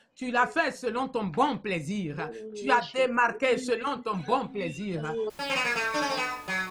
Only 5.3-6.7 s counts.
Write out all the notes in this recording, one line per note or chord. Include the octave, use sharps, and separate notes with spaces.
C#4
C4
B3
A#3
A3
D4
C#4
C4
B3
F#3